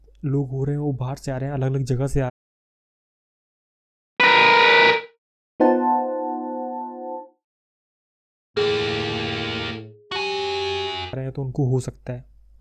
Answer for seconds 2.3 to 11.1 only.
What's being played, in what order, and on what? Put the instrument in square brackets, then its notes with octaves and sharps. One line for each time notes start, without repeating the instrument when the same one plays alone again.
[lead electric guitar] A#4 B4
[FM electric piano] B3 D#4 F4 C5 F#5 A5
[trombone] A2 [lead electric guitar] A#3 G4 [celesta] G#4
[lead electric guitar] F#4 G#5 [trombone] G4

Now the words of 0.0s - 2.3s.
लोग हो रहे हैं, वो बाहर से आ रहे हैं अलग अलग जगह से आ